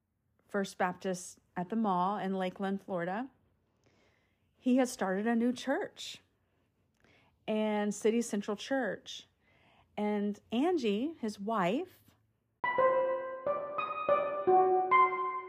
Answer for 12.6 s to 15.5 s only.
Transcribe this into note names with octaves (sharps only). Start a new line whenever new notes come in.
B5
C5
D5
D#6
D5
F#4
C6